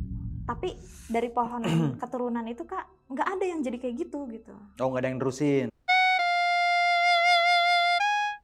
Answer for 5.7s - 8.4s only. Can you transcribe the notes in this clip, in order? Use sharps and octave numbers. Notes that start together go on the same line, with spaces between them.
F#5
F5
G#5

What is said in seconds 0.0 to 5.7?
tapi dari pohon keturunan itu kak nggak ada yang jadi kayak gitu gitu Oh nggak ada yang nerusin.